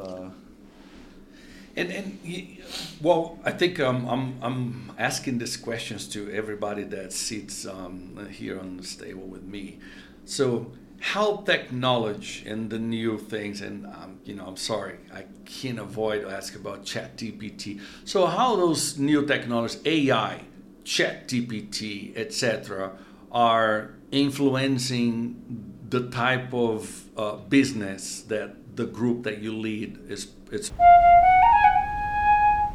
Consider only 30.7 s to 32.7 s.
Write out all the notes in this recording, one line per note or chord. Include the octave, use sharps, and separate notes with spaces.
F5
F5
F#5
A#5
G#5
F#5
G#5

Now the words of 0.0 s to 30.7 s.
Uh, and and well, I think um, I'm I'm asking these questions to everybody that sits um, here on the table with me. So how technology and the new things and um, you know i'm sorry i can't avoid ask about chat gpt so how those new technologies ai ChatGPT, etc., are influencing the type of uh, business that the group that you lead is it's